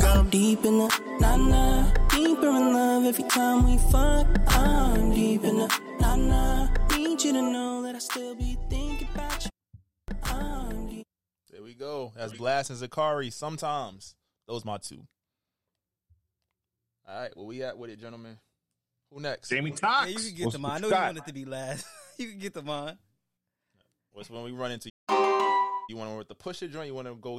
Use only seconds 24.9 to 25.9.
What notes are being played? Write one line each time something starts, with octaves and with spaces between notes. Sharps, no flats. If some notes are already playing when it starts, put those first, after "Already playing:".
D#4 G4 C5 C6
C6
B5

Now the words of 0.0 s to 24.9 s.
I'm deep in the nah, deeper in love every time we fuck. I'm deep in the nah. Need you to know that I still be thinking There we go. That's Blxst and Zacari. Sometimes those my two. All right, where we at with it, gentlemen? Who next? Jamie Yeah, you can get What's to mine. I know you you got? want it to be last. you can get to mine. What's when we run into?